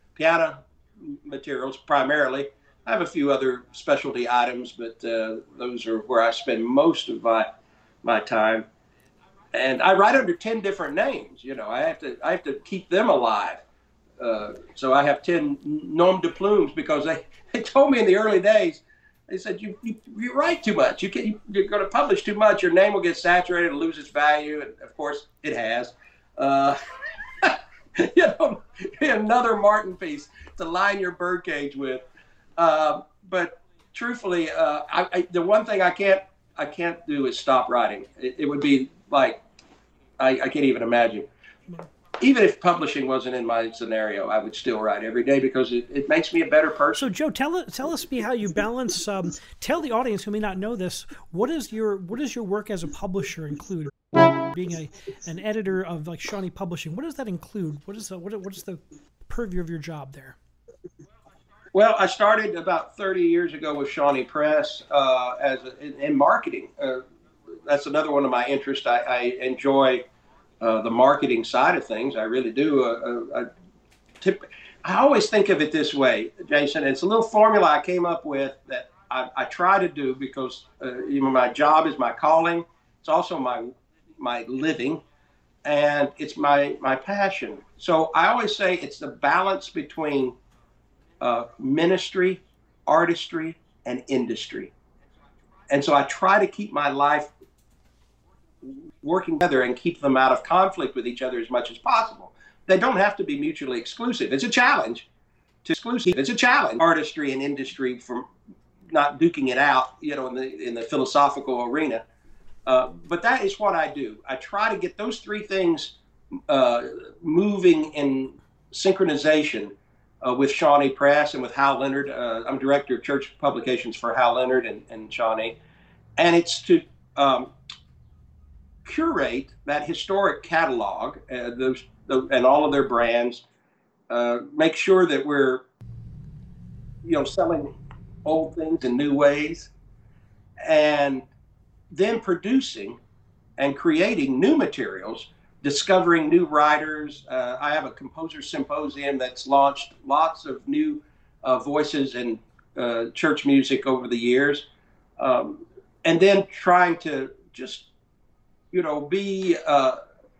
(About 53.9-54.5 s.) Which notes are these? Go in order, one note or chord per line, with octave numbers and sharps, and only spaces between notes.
C#3 F#3 E4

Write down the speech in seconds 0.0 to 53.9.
piano materials primarily. I have a few other specialty items, but uh, those are where I spend most of my my time. And I write under 10 different names. You know, I have to I have to keep them alive. Uh, so I have 10 nom de plumes because they, they told me in the early days they said you, you, you write too much. You can, you're going to publish too much. Your name will get saturated and lose its value. And of course, it has. Uh, you know, another Martin piece to line your birdcage with. Uh, but truthfully, uh, I, I, the one thing I can't I can't do is stop writing. It, it would be like I, I can't even imagine even if publishing wasn't in my scenario, I would still write every day because it, it makes me a better person. So, Joe, tell tell us me how you balance. Um, tell the audience who may not know this. What is your what does your work as a publisher include?